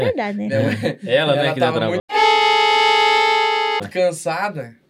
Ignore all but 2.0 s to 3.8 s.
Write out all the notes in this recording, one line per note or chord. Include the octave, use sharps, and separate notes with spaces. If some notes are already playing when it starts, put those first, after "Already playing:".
G#4 A4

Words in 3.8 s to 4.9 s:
muito cansada.